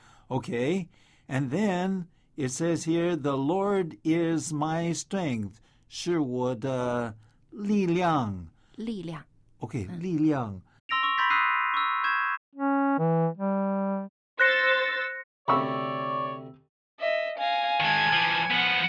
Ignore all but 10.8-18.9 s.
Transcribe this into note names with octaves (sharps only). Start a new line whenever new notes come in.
C6 E6 A#6 D7 F7
C#6 E6
B5 C6 G6 A6 B6
D#6 E6 F#6 B6 C7 D#7
C#6 E6
C#6 G6 G#6 E7
C#4
E3
G3
C5 E6 F#6 A6 A#6 C#7
D2 C3 C#5 D5 B5 C#6 E6
D#5 E5
F5 G#5 A#6
D#3 G#3 A5 G#6
E3 F3
F3 B3 F#5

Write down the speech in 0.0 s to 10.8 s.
Okay, and then it says here, the Lord is my strength. 是我的力量。力量 Okay, 力量